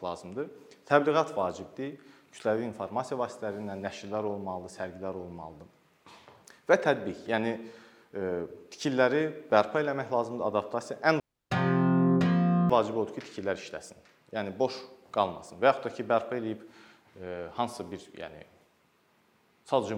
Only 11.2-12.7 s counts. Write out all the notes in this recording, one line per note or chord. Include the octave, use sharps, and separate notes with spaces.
C3 F3
F3 A#3